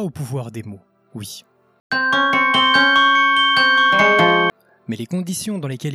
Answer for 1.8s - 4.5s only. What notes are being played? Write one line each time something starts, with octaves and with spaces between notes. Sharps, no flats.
C4 G6
C#4 C#6
C4 C#7
C4 G7
C#4 G6
C#6
C#7
G7
C4 G6
C#6
G3
G#3 C#7
F3 G7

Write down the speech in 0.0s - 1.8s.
au pouvoir des mots, oui.